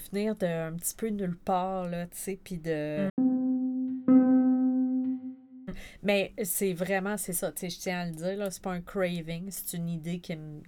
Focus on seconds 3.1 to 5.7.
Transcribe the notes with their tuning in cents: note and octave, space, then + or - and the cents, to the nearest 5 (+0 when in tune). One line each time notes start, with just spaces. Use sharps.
C4 -30
C4 -30